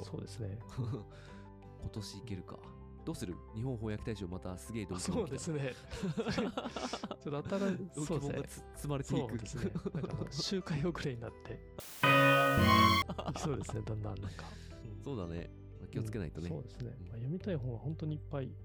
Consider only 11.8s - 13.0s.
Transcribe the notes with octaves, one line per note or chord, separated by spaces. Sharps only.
C#3 B4 C#5 D#5
F#2 A2 C6 C#6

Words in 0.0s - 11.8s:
そうですね。今年いけるか。どうする？日本翻訳大賞またすげえ同あ期そうですね。ちょっと新同そうですね期本が。つ積まれていく。ですね。なんか周回遅れになって